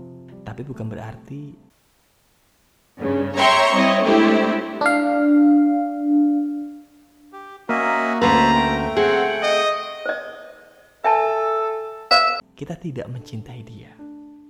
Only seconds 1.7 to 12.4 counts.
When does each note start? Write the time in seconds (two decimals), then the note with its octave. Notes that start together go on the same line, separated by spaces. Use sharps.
2.97 G2 C#3
3.37 C#5 E5 G5 A#5 C6 C#6
3.75 G3 C4 E4 C#5 D#5
4.05 G#3 A3 C4 D4 E4 G4
4.81 D4 F5
7.33 G4
7.69 A#3 C#4 F#4 D#5 E5
8.22 D2 C#4 B4 C5 E5 A5 A#5
8.55 A3 G5
8.97 C4 G#4 F#5
9.43 D#5
10.06 C5 D#5
11.04 A4 E5 G#5 A5
12.11 C5 E5 F5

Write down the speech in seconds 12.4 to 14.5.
kita tidak mencintai dia.